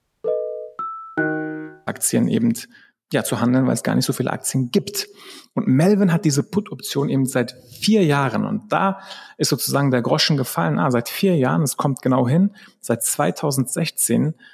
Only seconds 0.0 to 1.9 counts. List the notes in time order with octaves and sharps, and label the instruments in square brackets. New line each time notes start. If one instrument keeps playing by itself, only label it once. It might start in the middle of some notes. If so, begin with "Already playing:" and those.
[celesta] A4 B4 D#5
E6
[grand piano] D#3 [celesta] F#4 F#6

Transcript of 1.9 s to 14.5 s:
Aktien eben ja, zu handeln, weil es gar nicht so viele Aktien gibt. Und Melvin hat diese Put-Option eben seit vier Jahren. Und da ist sozusagen der Groschen gefallen. Ah, seit vier Jahren, es kommt genau hin, seit 2016